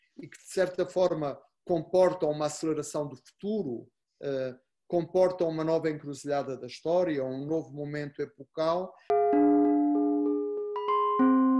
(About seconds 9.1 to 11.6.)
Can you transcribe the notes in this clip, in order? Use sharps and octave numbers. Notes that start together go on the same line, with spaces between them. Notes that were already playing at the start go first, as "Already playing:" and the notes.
Already playing: G#4 F5
D4
D4
G#4
G#4
G#4
B5
G#4 C6
C4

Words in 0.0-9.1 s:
e que, de certa forma, comportam uma aceleração do futuro uh, comportam uma nova encruzilhada da história, um novo momento epocal,